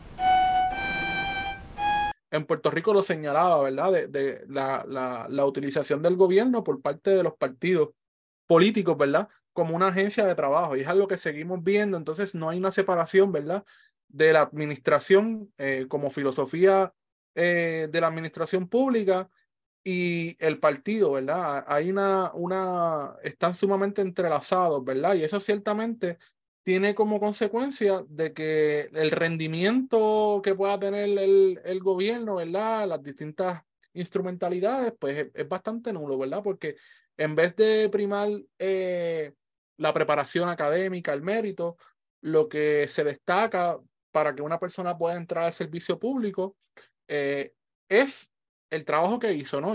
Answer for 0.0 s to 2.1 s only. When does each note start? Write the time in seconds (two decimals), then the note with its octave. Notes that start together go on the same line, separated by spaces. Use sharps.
0.20 F#5
0.74 G5
1.79 G#5